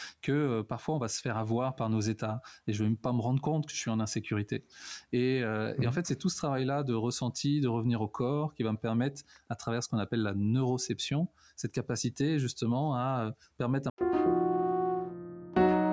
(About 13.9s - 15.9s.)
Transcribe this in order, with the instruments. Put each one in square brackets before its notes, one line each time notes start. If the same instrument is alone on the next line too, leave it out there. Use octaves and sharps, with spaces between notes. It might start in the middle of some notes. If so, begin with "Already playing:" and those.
[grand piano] F4 [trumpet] F#4
[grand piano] D#4
F3 F4
[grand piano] F#3 F#4 [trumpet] D#4